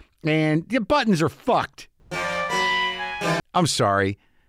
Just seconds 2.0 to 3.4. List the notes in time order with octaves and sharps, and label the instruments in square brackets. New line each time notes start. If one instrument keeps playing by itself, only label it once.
[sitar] F2 F3
[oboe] D5
[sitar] F#3 A#3 [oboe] B5
[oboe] G#5
[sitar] D#3 E3 G3